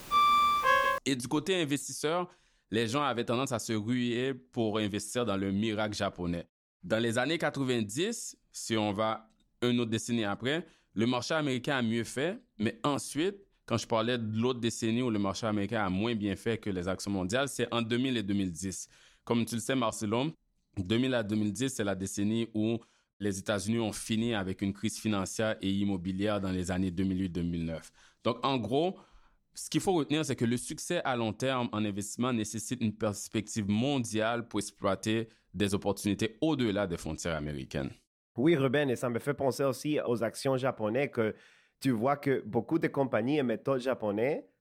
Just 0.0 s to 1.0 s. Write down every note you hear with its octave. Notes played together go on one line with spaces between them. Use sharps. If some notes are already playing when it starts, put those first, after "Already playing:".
D6
C5 C#5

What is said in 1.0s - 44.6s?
Et du côté investisseur, les gens avaient tendance à se ruer pour investir dans le miracle japonais. Dans les années 90, si on va une autre décennie après, le marché américain a mieux fait, mais ensuite, quand je parlais de l'autre décennie où le marché américain a moins bien fait que les actions mondiales, c'est en 2000 et 2010. Comme tu le sais, Marcelo, 2000 à 2010, c'est la décennie où les États-Unis ont fini avec une crise financière et immobilière dans les années 2008-2009. Donc, en gros, ce qu'il faut retenir, c'est que le succès à long terme en investissement nécessite une perspective mondiale pour exploiter des opportunités au-delà des frontières américaines. Oui, Ruben, et ça me fait penser aussi aux actions japonaises que tu vois que beaucoup de compagnies et méthodes japonaises,